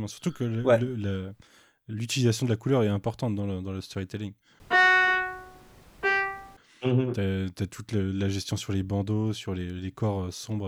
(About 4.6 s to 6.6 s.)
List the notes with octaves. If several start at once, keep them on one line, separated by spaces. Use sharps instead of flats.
F#4
G4